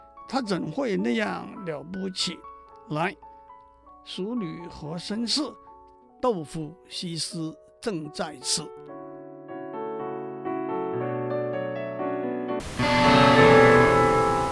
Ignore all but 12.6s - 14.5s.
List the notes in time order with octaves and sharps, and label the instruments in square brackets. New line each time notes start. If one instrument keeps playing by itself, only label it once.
[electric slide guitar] B2 D4
[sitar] C#3 F#3 A3
[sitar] C3 E3 [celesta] A4 A6 C#7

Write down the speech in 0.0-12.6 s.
他怎会那样了不起？来，淑女和绅士，豆腐西施正在此。